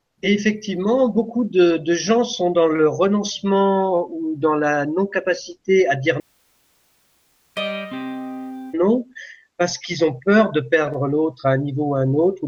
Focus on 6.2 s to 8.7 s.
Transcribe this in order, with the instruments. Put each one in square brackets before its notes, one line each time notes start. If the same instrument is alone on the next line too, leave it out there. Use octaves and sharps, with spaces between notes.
[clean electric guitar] G3 D5 [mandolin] D#5
[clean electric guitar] C4 G4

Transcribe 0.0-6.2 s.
effectivement, beaucoup de, de, gens sont dans le renoncement ou dans la non-capacité à dire